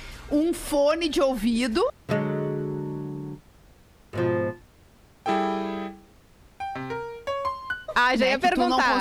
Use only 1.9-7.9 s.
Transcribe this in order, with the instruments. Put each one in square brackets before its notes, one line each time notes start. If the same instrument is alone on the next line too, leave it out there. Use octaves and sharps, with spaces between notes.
[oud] D3 F#3 G#3
G#2 B2 F3
[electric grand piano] G3 E4 G#4 A4 G5
[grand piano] G5
C3
A#4
C#5
C6
F#6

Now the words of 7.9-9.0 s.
Ah, já ia que Tu não perguntar.